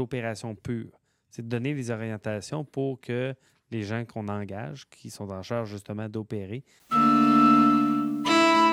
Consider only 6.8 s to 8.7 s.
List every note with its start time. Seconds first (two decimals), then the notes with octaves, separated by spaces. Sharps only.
6.91 D3 A3 A#3 E6
8.25 A3 E4 B5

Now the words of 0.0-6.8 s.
l'opération pure. C'est de donner des orientations pour que les gens qu'on engage, qui sont en charge justement d'opérer,